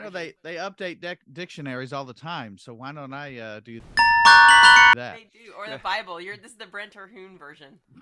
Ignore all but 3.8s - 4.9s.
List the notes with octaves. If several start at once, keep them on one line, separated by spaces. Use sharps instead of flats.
A#5 A6
A#5 C#6 D6 F#6 G6 A6
B6 F#7
B5 F#6 A6 F7 G7
C#7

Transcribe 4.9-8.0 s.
that? They do, or the Bible. You're this is the Brent Terhune version,